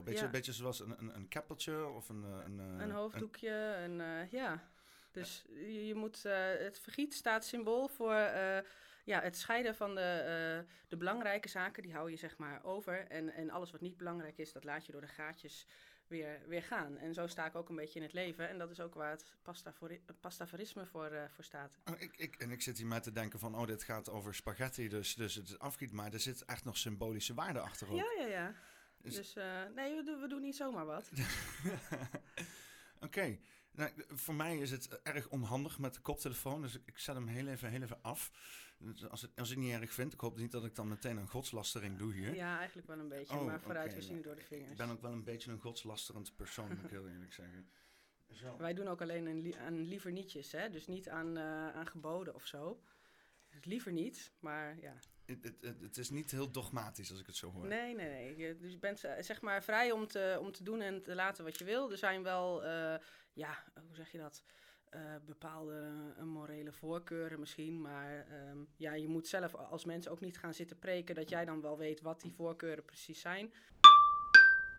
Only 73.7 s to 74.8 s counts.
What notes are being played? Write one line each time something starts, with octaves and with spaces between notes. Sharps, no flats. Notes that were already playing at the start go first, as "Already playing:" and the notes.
D6
G6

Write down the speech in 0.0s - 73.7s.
Een beetje, Ja. een beetje zoals een, een, een keppeltje of een... eh, een, eh, een hoofddoekje, en eh, ja. Dus je, je moet, het vergiet staat symbool voor ja, het scheiden van de, de belangrijke zaken, die hou je zeg maar over. En, en alles wat niet belangrijk is, dat laat je door de gaatjes weer, weer gaan. En zo sta ik ook een beetje in het leven. En dat is ook waar het pastafori- pastafarisme voor, eh, voor staat. Oh, ik, ik, en ik zit hier maar te denken van, oh, dit gaat over spaghetti, dus, dus het is afgiet. Maar er zit echt nog symbolische waarde achter ook. Ja, ja, ja. Dus eh, nee, we doen niet zomaar wat. Oké, nou, voor mij is het erg onhandig met de koptelefoon, dus ik, ik zet hem heel even, heel even af. Dus als, het, als ik het niet erg vind, ik hoop niet dat ik dan meteen een godslastering doe hier. Ja, eigenlijk wel een beetje, Oh, maar vooruit we zien nou, door de vingers. Ik ben ook wel een beetje een godslasterend persoon, moet ik heel eerlijk zeggen. Zo. Wij doen ook alleen een li- aan liever nietjes, hè? dus niet aan, eh, aan geboden of zo. Dus liever niet, maar ja. Het, het, het, is niet heel dogmatisch als ik het zo hoor. Nee, nee, nee. Je, dus je bent eh, zeg maar vrij om te, om te doen en te laten wat je wil. Er zijn wel, eh, ja, hoe zeg je dat? Eh, bepaalde morele voorkeuren misschien. Maar ehm, ja, je moet zelf als mens ook niet gaan zitten preken dat jij dan wel weet wat die voorkeuren precies zijn.